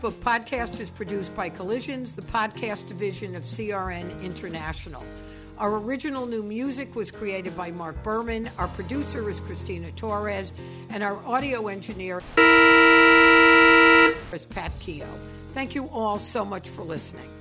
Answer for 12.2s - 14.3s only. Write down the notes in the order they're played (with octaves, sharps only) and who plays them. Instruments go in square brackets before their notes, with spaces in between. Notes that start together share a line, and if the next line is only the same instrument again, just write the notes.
[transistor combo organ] E4 A#4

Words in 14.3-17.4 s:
is Pat Keogh. Thank you all so much for listening.